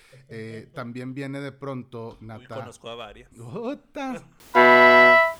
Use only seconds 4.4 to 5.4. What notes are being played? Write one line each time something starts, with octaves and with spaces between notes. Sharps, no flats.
B2 E5 B5